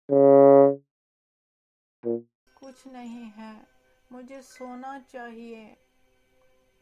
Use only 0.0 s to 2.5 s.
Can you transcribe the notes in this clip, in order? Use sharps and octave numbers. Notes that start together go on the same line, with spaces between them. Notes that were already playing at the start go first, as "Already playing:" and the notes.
C#3
A#2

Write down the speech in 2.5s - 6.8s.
कुछ नहीं है। मुझे सोना चाहिए।